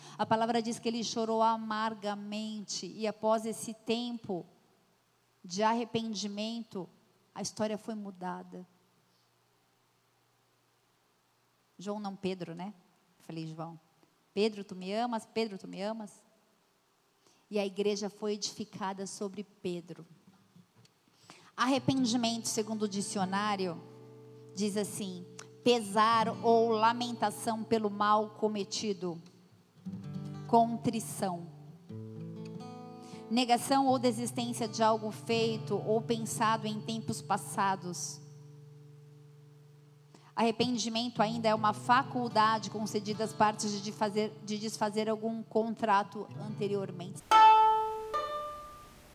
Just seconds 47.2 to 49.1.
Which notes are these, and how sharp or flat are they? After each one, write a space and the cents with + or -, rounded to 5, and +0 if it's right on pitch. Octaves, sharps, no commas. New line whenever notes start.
A4 -10
D5 +25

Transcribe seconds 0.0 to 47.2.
A palavra diz que ele chorou amargamente e após esse tempo de arrependimento, a história foi mudada. João não Pedro, né? Falei, João. Pedro, tu me amas? Pedro, tu me amas? E a igreja foi edificada sobre Pedro. Arrependimento, segundo o dicionário, diz assim: pesar ou lamentação pelo mal cometido, contrição negação ou desistência de algo feito ou pensado em tempos passados. Arrependimento ainda é uma faculdade concedida às partes de, fazer, de desfazer algum contrato anteriormente